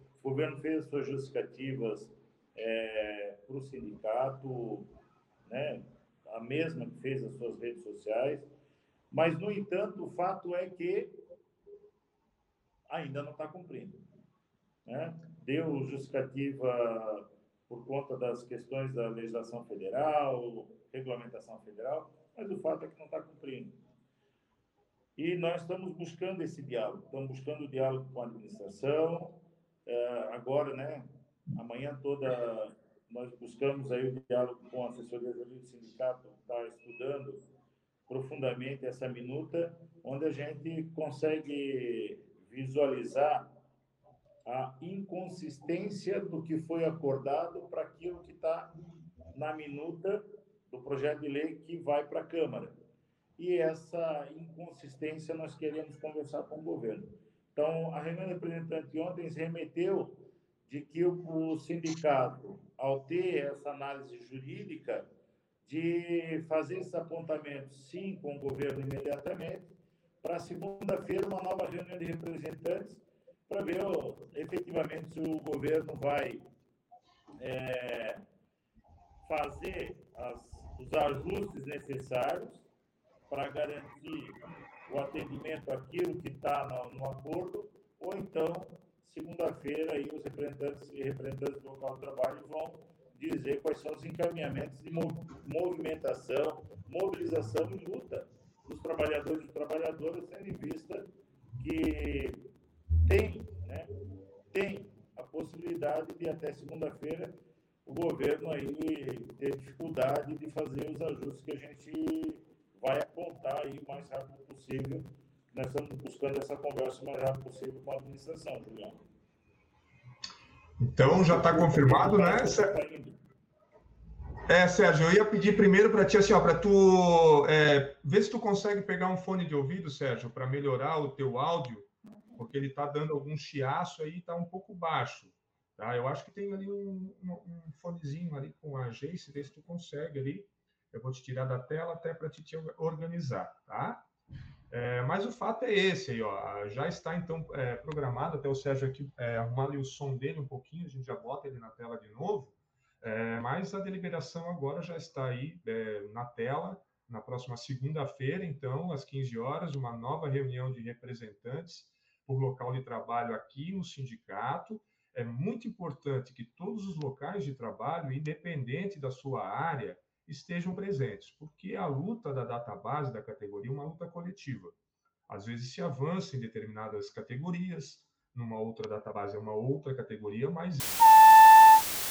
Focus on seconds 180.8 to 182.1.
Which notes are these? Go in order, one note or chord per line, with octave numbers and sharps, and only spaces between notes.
A5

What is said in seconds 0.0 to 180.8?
o governo fez as suas justificativas é, para o sindicato, né, a mesma que fez as suas redes sociais, mas, no entanto, o fato é que ainda não está cumprindo. Né? Deu justificativa por conta das questões da legislação federal, regulamentação federal, mas o fato é que não está cumprindo. E nós estamos buscando esse diálogo, estamos buscando o diálogo com a administração. É, agora, né, amanhã toda nós buscamos aí o diálogo com a assessoria do sindicato, está estudando profundamente essa minuta, onde a gente consegue visualizar a inconsistência do que foi acordado para aquilo que está na minuta do projeto de lei que vai para a Câmara. E essa inconsistência nós queremos conversar com o governo. Então, a reunião representante ontem remeteu de que o sindicato, ao ter essa análise jurídica, de fazer esses apontamentos, sim, com o governo imediatamente, para segunda-feira, uma nova reunião de representantes, para ver efetivamente se o governo vai é, fazer as, os ajustes necessários para garantir o atendimento àquilo que está no, no acordo, ou então, segunda-feira, os representantes e representantes do local de trabalho vão dizer quais são os encaminhamentos de movimentação, mobilização e luta dos trabalhadores e trabalhadoras, tendo em vista que tem, né, tem a possibilidade de até segunda-feira o governo aí ter dificuldade de fazer os ajustes que a gente vai apontar aí o mais rápido possível. Nós estamos buscando essa conversa o mais rápido possível com a administração, Juliano. Então já está confirmado, né? É, Sérgio, eu ia pedir primeiro para ti, assim, ó, para tu é, ver se tu consegue pegar um fone de ouvido, Sérgio, para melhorar o teu áudio, porque ele está dando algum chiaço aí, está um pouco baixo, tá? Eu acho que tem ali um, um, um fonezinho ali com a Jace, vê se tu consegue ali. Eu vou te tirar da tela até para te, te organizar, tá? É, mas o fato é esse aí, ó. Já está então é, programado, até o Sérgio aqui é, arrumar ali o som dele um pouquinho, a gente já bota ele na tela de novo. É, mas a deliberação agora já está aí é, na tela, na próxima segunda-feira, então, às 15 horas, uma nova reunião de representantes por local de trabalho aqui no sindicato. É muito importante que todos os locais de trabalho, independente da sua área, estejam presentes, porque a luta da database da categoria é uma luta coletiva. Às vezes se avança em determinadas categorias, numa outra database é uma outra categoria, mas